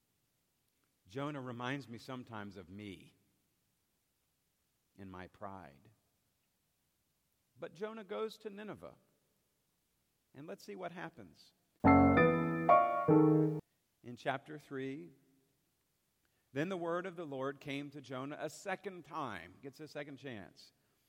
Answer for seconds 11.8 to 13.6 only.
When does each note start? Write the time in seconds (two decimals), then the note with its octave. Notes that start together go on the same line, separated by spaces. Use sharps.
11.84 F#1 C#4 F#5 A5 E6 C7
12.17 E3 B3 D#6 A6 D7
12.68 D5 D#5 F5 C#6 D7
13.08 D#3 D#4 G#4 A4